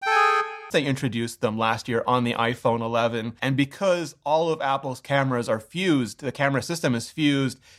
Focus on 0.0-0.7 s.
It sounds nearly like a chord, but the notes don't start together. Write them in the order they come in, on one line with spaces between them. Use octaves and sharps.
G5 A4 G#5 G#4